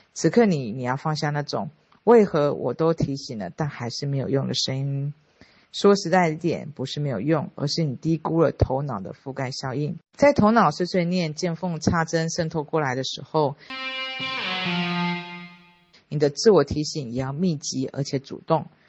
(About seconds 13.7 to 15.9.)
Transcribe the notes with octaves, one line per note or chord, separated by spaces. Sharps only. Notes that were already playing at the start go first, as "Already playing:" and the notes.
Already playing: C4
C4
F#3
F3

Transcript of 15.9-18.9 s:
你的自我提醒也要密集而且主动。